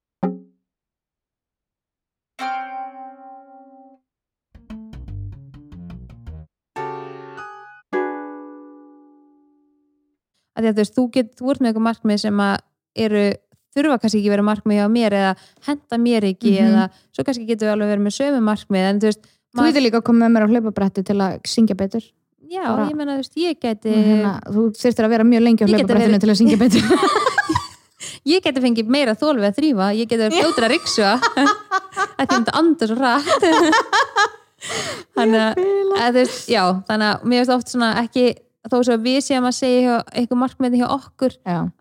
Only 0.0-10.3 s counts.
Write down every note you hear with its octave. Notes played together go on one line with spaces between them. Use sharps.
F#3 C4 C#4 G#4
C4 C#4 G5 F6
A#3
A3
B1
G1
C#3
D3
F2
B1
A#2
D#2
C#3 F#4 G4 A4 A5
G#5 D#6 F#6
D4 F#4 G#4 B4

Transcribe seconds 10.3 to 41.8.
því að þú veist, þú, get, þú ert með eitthvað markmið sem að eru þurfa kannski ekki vera markmið á mér eða henda mér ekki Mhm. eða svo kannski getur við alveg verið með sömu markmið en þú veist, Þú veitir líka að koma með mér á hlaupabretti til að syngja betur. Já, bara- ég menna, þú veist, ég geti hérna, Þú þurftir að vera mjög lengi á verið- til að syngja betur. Ég geti fengið meira þól við að þrýfa ég geti verið fljótur að ryksa þetta myndi anda svo rætt þannig að já, þannig að mér veist oft svona ekki, þó að við séum að segja eitthvað markmiði hjá okkur Já.